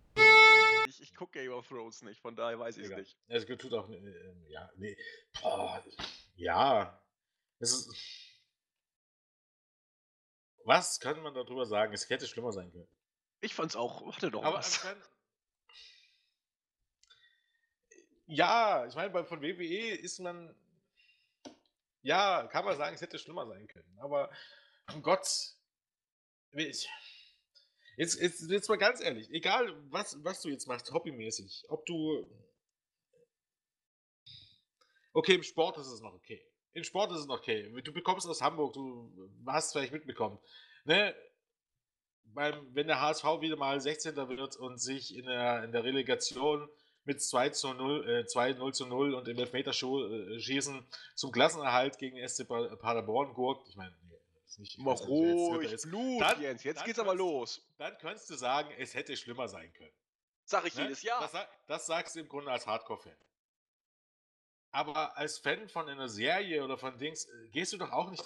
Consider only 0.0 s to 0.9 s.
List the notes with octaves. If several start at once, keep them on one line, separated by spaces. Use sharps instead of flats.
A4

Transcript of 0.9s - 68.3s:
Ich, ich gucke Game of Thrones nicht, von daher weiß ich es nicht. Es tut auch, äh, ja, nee. Boah, ja. Es ist, was kann man darüber sagen? Es hätte schlimmer sein können. Ich fand's auch. Warte doch Aber was. Ja, ich meine, von WWE ist man. Ja, kann man sagen, es hätte schlimmer sein können. Aber, um Gott. Jetzt, jetzt, jetzt mal ganz ehrlich, egal was, was du jetzt machst, hobbymäßig, ob du. Okay, im Sport ist es noch okay in Sport ist es okay. Du bekommst aus Hamburg, du hast vielleicht mitbekommen. Ne? Beim, wenn der HSV wieder mal 16. wird und sich in der, in der Relegation mit 2 zu 0, äh, 2 0 zu 0 und im Elfmeterschießen äh, zum Klassenerhalt gegen SC Paderborn gurkt. Ich meine, ist nicht. Mach ruhig, jetzt, Blut, dann, Jens. Jetzt geht's aber los. Dann könntest du sagen, es hätte schlimmer sein können. Sag ich ne? jedes Jahr. Das, das sagst du im Grunde als Hardcore-Fan. Aber als Fan von einer Serie oder von Dings äh, gehst du doch auch nicht